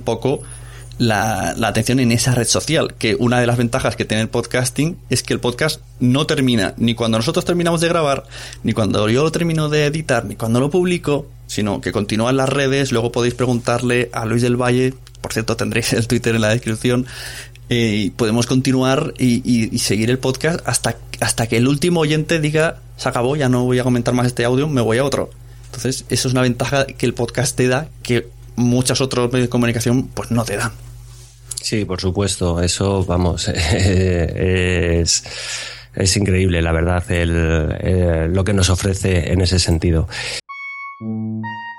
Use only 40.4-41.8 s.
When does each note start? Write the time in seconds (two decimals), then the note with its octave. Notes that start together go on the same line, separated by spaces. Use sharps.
40.49 C#6
41.00 A2
41.44 A#5